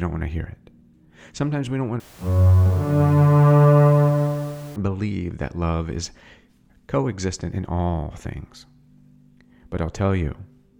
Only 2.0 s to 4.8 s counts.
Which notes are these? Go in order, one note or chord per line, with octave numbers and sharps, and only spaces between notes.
F#2
D3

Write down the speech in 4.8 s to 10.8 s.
to believe that love is coexistent in all things. But I'll tell you,